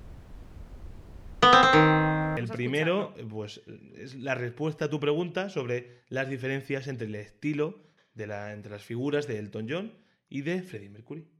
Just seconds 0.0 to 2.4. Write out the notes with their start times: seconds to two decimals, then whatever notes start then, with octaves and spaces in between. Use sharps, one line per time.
1.42 B3
1.53 C4
1.63 C4
1.73 D#3